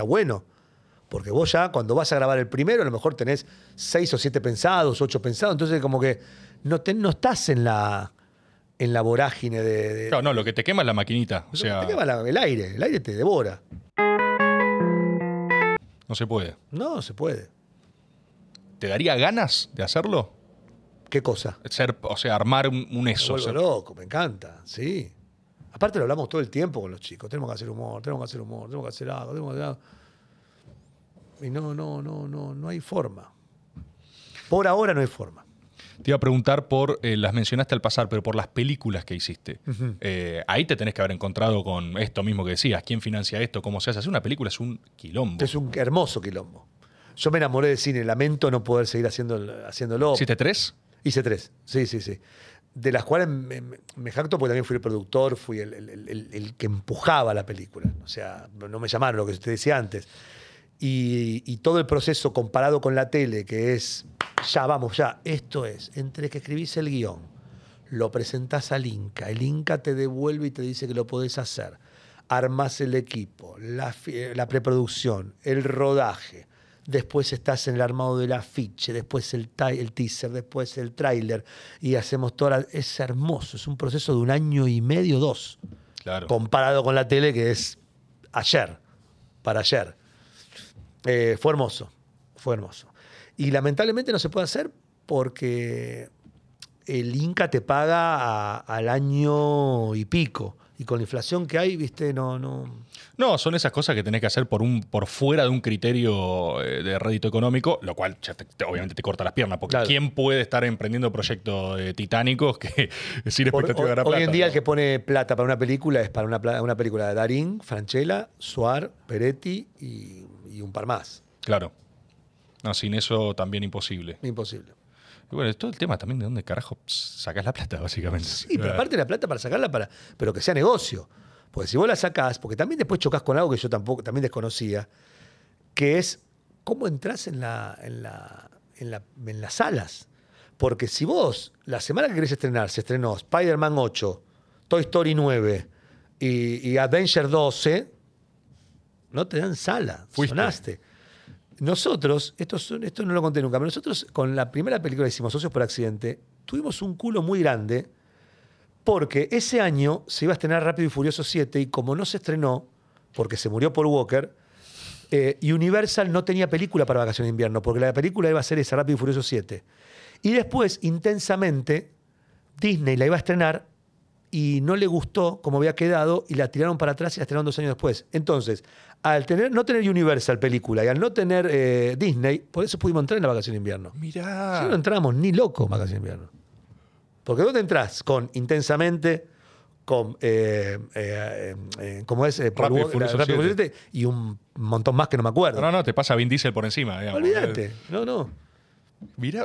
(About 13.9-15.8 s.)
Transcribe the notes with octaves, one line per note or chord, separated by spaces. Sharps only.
G#3 G#4
B4
G#3 C#5
B4
F3
F3
B4
A4